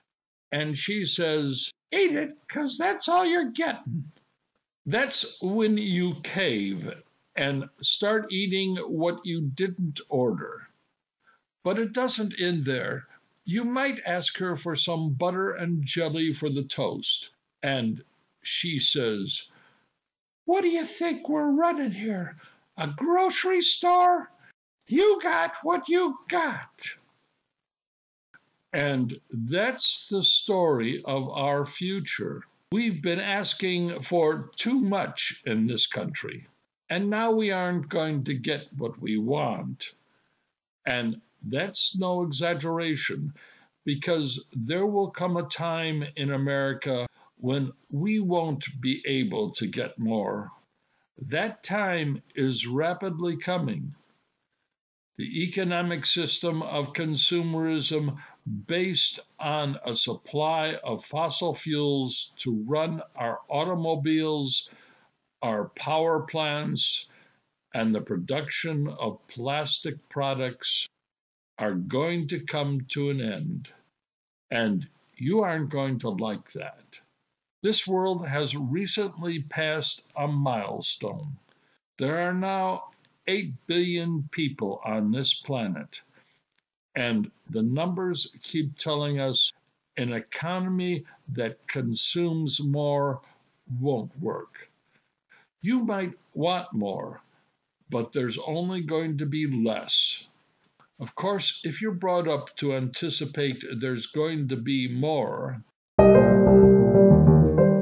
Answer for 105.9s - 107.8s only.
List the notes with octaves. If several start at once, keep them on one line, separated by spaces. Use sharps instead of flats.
C2 D#5
A#2 C5
G3
C2
C2
A#2
G3
D#2
D#2
D#3
G3 C5